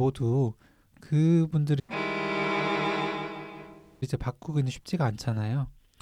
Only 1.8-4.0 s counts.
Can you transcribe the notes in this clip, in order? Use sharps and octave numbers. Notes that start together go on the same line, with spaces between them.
D#3 G3 G#3 E4